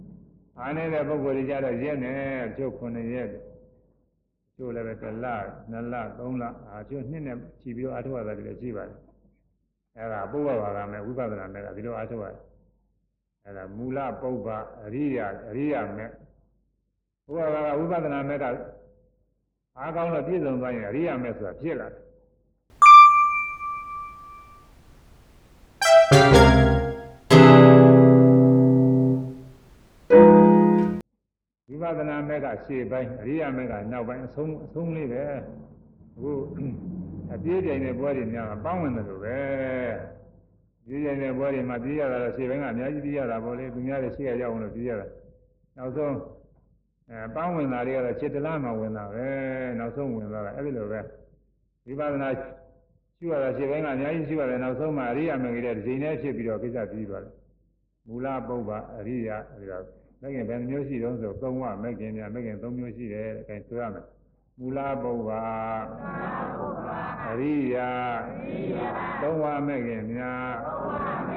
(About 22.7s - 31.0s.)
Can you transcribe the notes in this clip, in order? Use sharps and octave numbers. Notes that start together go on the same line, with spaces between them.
D6 D7
E5 G5
C#3 G4 F5 B6
C#2 C3 A#4 F5 G#6
C3 E3 D4 G#4 C6
F3 G#3 D#4 G#4 B4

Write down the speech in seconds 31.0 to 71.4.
ဝိပဿနာမဲ့ကရှေ့ပိုင်းအရိယာမဲ့ကနောက်ပိုင်းအဆုံးအဆုံးလေးပဲအခုအပြေးပြိုင်တဲ့ပွဲတွေများပေါင်းဝင်တယ်လို့ပဲပြေးပြိုင်တဲ့ပွဲတွေမှာပြေးရတာတော့ရှေ့ပိုင်းကအများကြီးပြေးရတာပေါ့လေသူများတွေရှေ့ရရောက်အောင်လို့ပြေးရတာနောက်ဆုံးအဲပေါင်းဝင်တာတွေကတော့จิตတလားမှဝင်တာပဲနောက်ဆုံးဝင်သွားတာအဲ့ဒီလိုပဲဝိပဿနာရှုရတာရှင်းပိုင်းကအများကြီးရှုရတယ်နောက်ဆုံးမှအရိယာမဂ္ဂိတဲ့ဒီနေ့ဖြစ်ပြီးတော့ကိစ္စပြီးသွားတယ်မူလပုဗ္ဗအရိယာအဲဒီတော့မဂ္ဂင်ဘယ်နှမျိုးရှိတုံးဆိုသုံးဝမဂ္ဂင်များမဂ္ဂင်သုံးမျိုးရှိတယ်အဲဒါဆိုရမယ်မူလပုဗ္ဗအရိယာသုံးဝမဂ္ဂင်များ